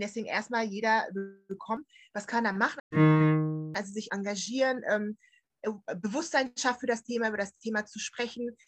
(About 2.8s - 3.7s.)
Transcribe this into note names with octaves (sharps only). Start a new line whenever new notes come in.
D#3